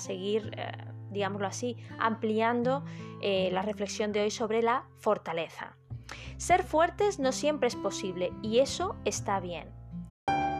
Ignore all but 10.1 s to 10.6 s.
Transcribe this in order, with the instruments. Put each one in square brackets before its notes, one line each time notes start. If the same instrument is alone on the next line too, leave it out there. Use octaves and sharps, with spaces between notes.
[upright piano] D2 G5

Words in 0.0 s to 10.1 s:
seguir, eh, digámoslo así, ampliando eh, la reflexión de hoy sobre la fortaleza. Ser fuertes no siempre es posible y eso está bien.